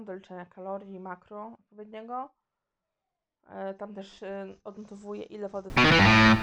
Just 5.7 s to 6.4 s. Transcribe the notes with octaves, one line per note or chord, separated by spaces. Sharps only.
B2
D#3
E3
G2
A2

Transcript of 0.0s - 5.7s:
do liczenia kalorii, makro odpowiedniego. E, tam też e, odnotowuję, ile wody